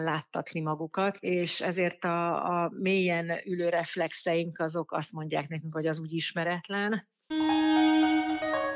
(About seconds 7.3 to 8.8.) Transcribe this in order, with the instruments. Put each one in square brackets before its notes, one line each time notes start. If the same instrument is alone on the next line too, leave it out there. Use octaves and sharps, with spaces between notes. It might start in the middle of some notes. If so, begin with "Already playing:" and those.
Already playing: [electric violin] D#4
[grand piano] A#5
G#5
F#5
F#5
F#5
D#5
C#5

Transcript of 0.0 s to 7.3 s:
láttatni magukat, és ezért a, a mélyen ülő reflexeink azok azt mondják nekünk, hogy az úgy ismeretlen,